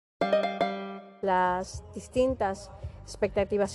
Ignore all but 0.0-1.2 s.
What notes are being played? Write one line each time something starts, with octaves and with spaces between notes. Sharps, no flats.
G3 F5
D#5
F5
G3 F5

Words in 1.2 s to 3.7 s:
las distintas expectativas